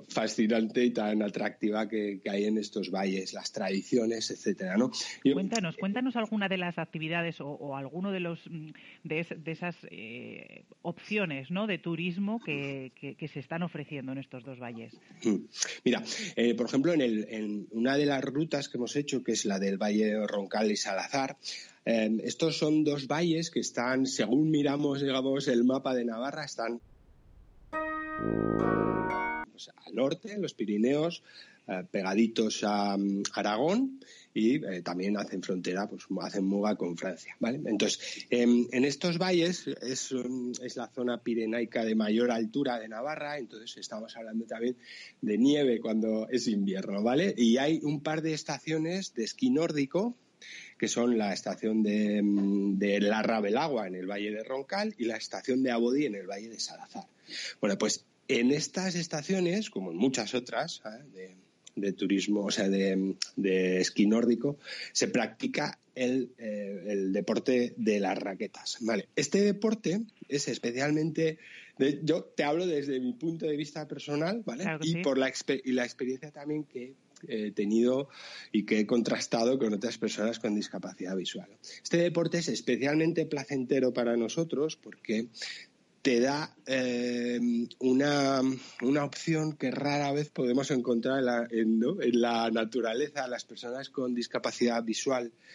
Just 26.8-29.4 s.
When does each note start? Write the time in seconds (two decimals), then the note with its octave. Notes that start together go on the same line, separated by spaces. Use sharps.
27.73 D#4 D#5
28.20 A1
28.59 F#3 A#3 F#4
29.10 F5 F#5 C#6